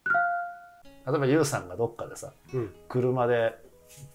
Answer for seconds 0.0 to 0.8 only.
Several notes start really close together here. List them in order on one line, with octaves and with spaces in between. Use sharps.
F#6 F6 F5